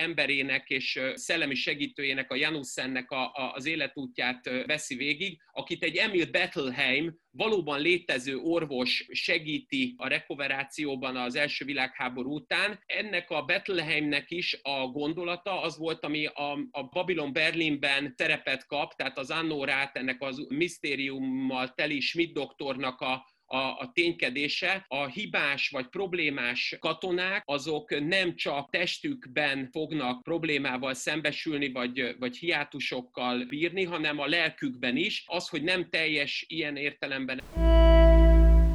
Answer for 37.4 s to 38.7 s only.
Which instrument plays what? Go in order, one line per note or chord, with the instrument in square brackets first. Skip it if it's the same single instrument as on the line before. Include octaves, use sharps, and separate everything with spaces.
[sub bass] A1 [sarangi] E4